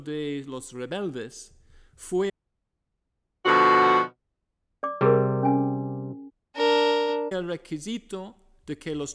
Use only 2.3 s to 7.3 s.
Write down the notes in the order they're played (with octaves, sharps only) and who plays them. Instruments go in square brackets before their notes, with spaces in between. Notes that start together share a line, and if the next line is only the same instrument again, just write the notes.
[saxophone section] B2 D3 F3 F#4
[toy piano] D5 D6
[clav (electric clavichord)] C3 G3 [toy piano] G#4 A#4
[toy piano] C#4 G#5
[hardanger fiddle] D4 A#4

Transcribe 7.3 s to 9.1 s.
el requisito de que los